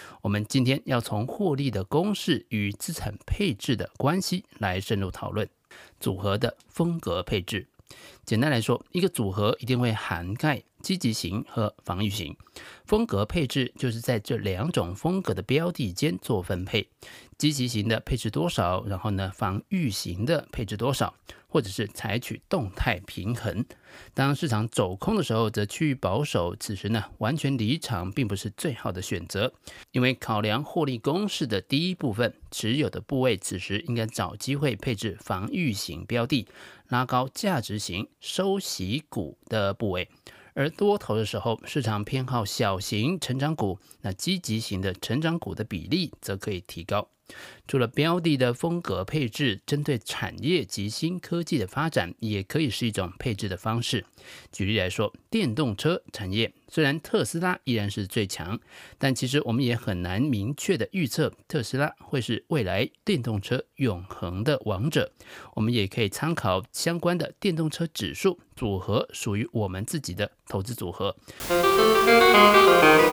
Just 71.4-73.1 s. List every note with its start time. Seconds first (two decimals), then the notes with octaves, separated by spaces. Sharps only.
71.50 F3
71.63 G4
71.78 A3
71.95 G4
72.07 A#3
72.20 F#4
72.34 G#3
72.54 G4
72.67 F3
72.82 D#3
72.99 B4